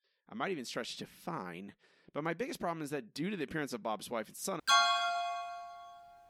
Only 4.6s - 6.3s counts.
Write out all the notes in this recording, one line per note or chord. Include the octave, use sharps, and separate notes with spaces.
F5 G#5 C#6 F6 G6